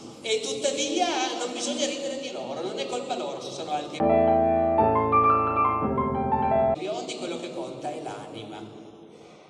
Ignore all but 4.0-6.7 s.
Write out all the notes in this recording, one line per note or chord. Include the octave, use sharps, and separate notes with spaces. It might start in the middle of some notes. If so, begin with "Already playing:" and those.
Already playing: E2 E3 A3 D5 G5
E5
G5
A1 A2 A3 A5
C6
D6
D6
E6
E6
D6
C6
E1 D2 C3
C6
G5
A5
G5
E5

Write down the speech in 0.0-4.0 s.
e tuttavia non bisogna ridere di loro, non è colpa loro se sono alti e